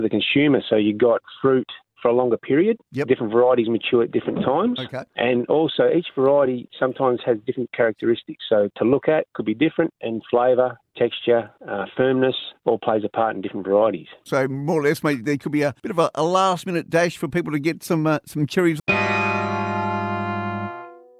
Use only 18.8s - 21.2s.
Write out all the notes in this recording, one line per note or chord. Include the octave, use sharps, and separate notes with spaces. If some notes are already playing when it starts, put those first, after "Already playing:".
G#2 B2 G3 F4 G4 D#5